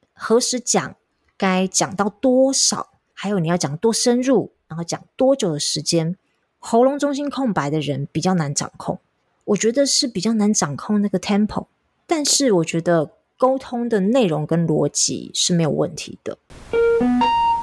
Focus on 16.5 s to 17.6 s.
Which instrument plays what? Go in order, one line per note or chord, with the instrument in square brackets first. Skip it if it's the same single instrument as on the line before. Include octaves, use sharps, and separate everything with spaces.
[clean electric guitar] A#4
B3
A#5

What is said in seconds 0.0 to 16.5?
何时讲，该讲到多少，还有你要讲多深入，然后讲多久的时间，喉咙中心空白的人比较难掌控。我觉得是比较难掌控那个 tempo，但是我觉得沟通的内容跟逻辑是没有问题的。